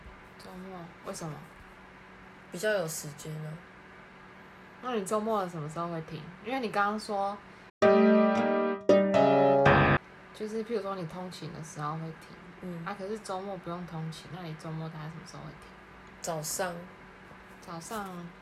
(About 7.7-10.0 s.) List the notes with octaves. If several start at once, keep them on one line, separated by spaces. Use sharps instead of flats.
G3 A3 G4 D#5
A#3 D#4
G3 D#4
C#3 F#3 C#4 D#5 E5
G1 C#2 D#5 G6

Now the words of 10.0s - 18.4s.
就是譬如说你通勤的时候会听，嗯，啊，可是周末不用通勤，那你周末大概什么时候会听？早上早上